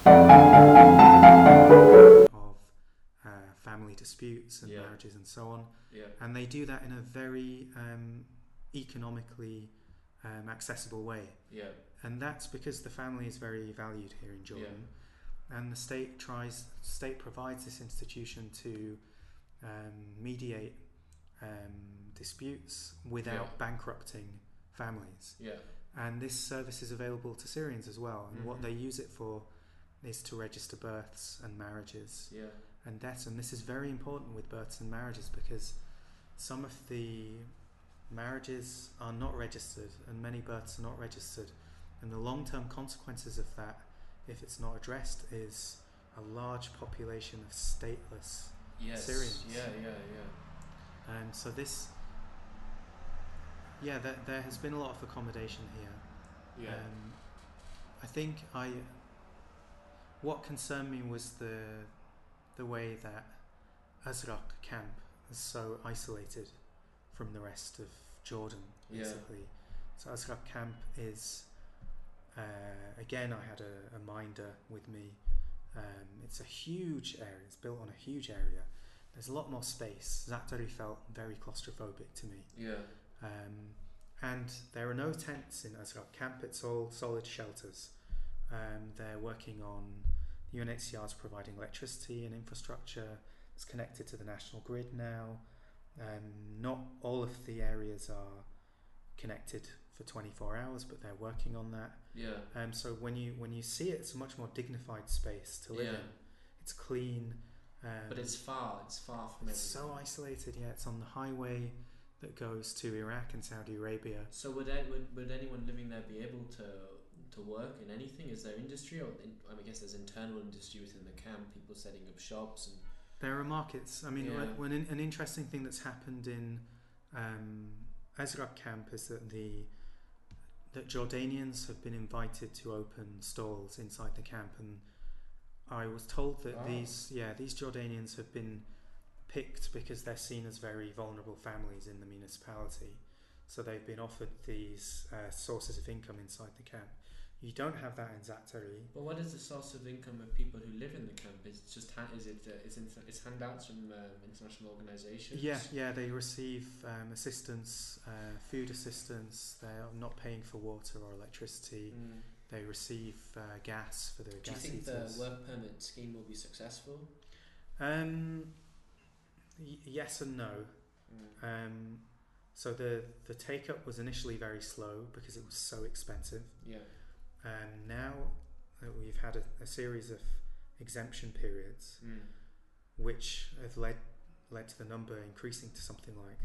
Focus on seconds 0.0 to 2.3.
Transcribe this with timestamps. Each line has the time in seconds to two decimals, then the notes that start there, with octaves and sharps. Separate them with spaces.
0.06 F2 D5 F#5
0.29 D3 F5 G#5
0.53 D3 F5 G#5
0.75 F2 F5 G#5
0.99 F2 F#5 A5
1.22 F2 F5 G#5
1.46 D3 D5 F#5
1.69 D3 G#4 B4
1.92 F#3 A4 C#5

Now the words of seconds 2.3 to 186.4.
of uh, family disputes and Yeah. marriages and so on. yeah, And they do that in a very um, economically um, accessible way. yeah, And that's because the family is very valued here in Jordan. And the state tries, state provides this institution to um, mediate um, disputes without Yeah. bankrupting families. yeah, And this service is available to Syrians as well. And what Mhm. they use it for is to register births and marriages yeah, and deaths. And this is very important with births and marriages because some of the marriages are not registered and many births are not registered. And the long term consequences of that, if it's not addressed, is a large population of stateless. yes, Syrians. yeah, yeah, yeah, And so this, yeah, there, there has been a lot of accommodation here. yeah, Um, I think I. What concerned me was the the way that Azraq camp is so isolated from the rest of Jordan, Yeah. basically. So Azraq camp is uh, again. I had a, a minder with me. Um, it's a huge area. It's built on a huge area. There's a lot more space. Zaatari felt very claustrophobic to me. yeah, Um, and there are no tents in Azraq camp, it's all solid shelters. Um, they're working on the UNHCR is providing electricity and infrastructure. It's connected to the national grid now. Um, not all of the areas are connected for 24 hours, but they're working on that. yeah, Um, so when you when you see it, it's a much more dignified space to live Yeah. in. It's clean. Um, but it's far, it's far from it's so isolated. Yeah, it's on the highway that goes to Iraq and Saudi Arabia. So would, I, would would anyone living there be able to to work in anything? Is there industry, or in, I, mean, I guess there's internal industry within the camp, people setting up shops and There are markets. I mean, Yeah. when, an, an interesting thing that's happened in um, Azraq camp is that the that Jordanians have been invited to open stalls inside the camp, and I was told that Oh. these yeah these Jordanians have been picked because they're seen as very vulnerable families in the municipality, so they've been offered these uh, sources of income inside the camp. You don't have that in Zaatari. But what is the source of income of people who live in the camp? Is it just ha- is it uh, it's, inter- it's handouts from um, international organisations? Yeah, yeah, they receive um, assistance, uh, food assistance. They're not paying for water or electricity. Mm. They receive uh, gas for their Do you think heaters. the work permit scheme will be successful? um, y- yes and no. Mm. Um, so the the take up was initially very slow because it was so expensive. Yeah. Um, now that we've had a, a series of exemption periods, Mm. which have led led to the number increasing to something like